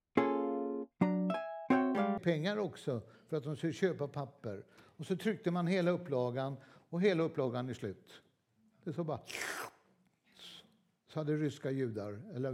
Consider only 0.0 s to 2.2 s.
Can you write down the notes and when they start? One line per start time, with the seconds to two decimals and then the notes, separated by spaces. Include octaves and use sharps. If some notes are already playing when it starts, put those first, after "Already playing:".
0.17 A#3 C#4 F4 G#4 A4
1.01 F#3 D4 A#5
1.30 E5 G#5
1.70 C4 F#4 C#5 E5 F#5 G5
1.95 G3 G#3 D5 F5